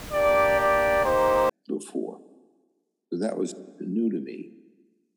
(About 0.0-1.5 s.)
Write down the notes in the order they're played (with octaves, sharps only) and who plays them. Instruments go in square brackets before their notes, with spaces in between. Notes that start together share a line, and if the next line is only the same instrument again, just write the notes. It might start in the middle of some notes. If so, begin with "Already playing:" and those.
[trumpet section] A#3 D4 G4 D5
D5
A#3 D#4 G4 C5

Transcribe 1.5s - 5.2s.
before, so that was new to me.